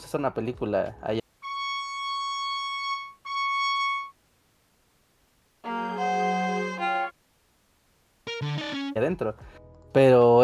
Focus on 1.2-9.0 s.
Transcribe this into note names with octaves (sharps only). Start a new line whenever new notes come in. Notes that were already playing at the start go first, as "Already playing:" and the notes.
C#6
C#6
F#3 A#3 G#4 G6
C5 F#5
F4 C#5 G5
A#4
D3
D#4 D5
C#4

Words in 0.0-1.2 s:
es una película ahí